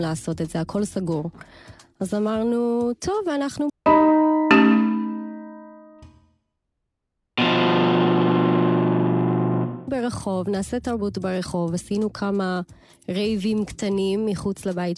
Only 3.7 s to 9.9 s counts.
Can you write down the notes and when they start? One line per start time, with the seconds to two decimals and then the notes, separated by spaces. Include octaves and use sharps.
3.86 D#4 G4 B5
4.51 A3 C#4 G4
7.38 B2 F3